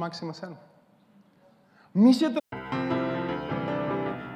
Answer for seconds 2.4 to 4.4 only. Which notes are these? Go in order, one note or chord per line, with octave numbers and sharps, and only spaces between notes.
C2
C3 F3 C4
C2 E4
C3
F3
D2
C3 E3 G3
D2 D4
C3 E3 G3
B1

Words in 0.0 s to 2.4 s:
Максима Сенов. Мисията